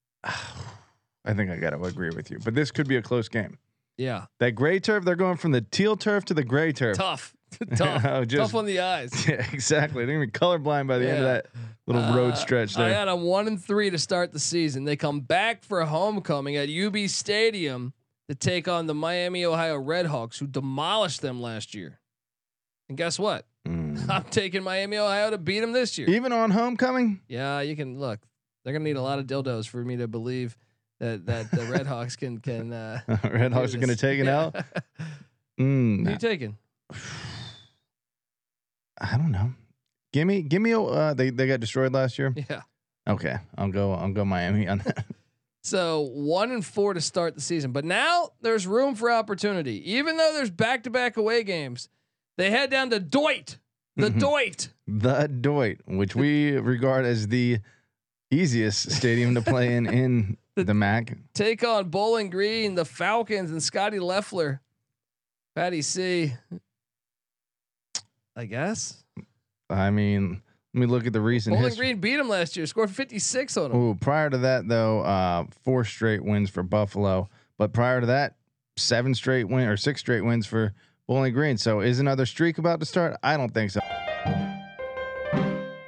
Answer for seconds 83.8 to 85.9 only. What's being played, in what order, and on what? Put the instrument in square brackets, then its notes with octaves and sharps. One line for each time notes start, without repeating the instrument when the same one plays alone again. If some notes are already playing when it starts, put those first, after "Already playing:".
Already playing: [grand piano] F5 G5
F5
D#5
F5
[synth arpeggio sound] G2 D#3 G3 [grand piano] G5
[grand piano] C5
C5
C5
D5
[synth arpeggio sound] D#3 G3 C4 G4 [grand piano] C5